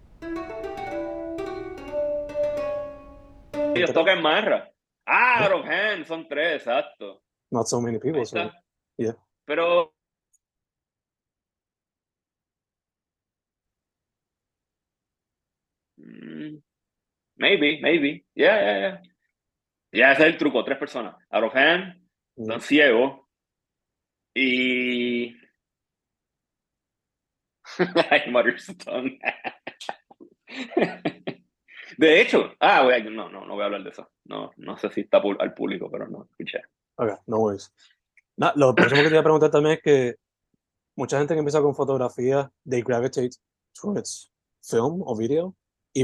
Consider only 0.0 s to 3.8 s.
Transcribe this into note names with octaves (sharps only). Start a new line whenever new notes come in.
E4
F#4
A4
G4
F#4
D4
E4
G4
F#4
C#4
D4
D4
D4
C#4
D4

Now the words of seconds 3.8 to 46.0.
ellos toca en Marra. Ah, of hand, son tres, exacto. Not so many people, so, yeah. Pero Maybe, maybe. Yeah, yeah, yeah. Ya ese es el truco, tres personas. Out of hand, mm. ciego y... de hecho, ah, voy a, no, no, no voy a hablar de eso. No, no sé si está al público, pero no escuché. Ok, no worries. No, lo próximo que te voy a preguntar también es que mucha gente que empieza con fotografía, they gravitate towards film o video y